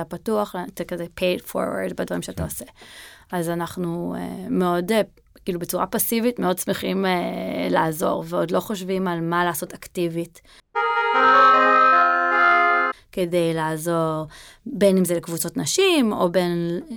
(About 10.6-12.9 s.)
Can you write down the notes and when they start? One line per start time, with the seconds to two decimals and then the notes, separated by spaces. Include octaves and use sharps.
10.75 G#4 A#4
10.95 A#4
11.14 C4 A#4
11.33 C#5
11.53 C4 D#5
11.92 F4
12.31 G#4 F5
12.69 C4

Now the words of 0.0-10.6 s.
פתוח, אתה כזה paid forward בדברים שאתה כן. עושה. אז אנחנו אה, מאוד, אה, כאילו בצורה פסיבית, מאוד שמחים אה, לעזור, ועוד לא חושבים על מה לעשות אקטיבית